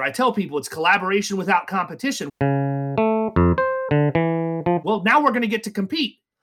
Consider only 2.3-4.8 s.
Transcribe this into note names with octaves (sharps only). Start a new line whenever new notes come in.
C#3
A3
F2
C5
D3
E3
F3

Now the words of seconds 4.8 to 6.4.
Well, now we're going to get to compete.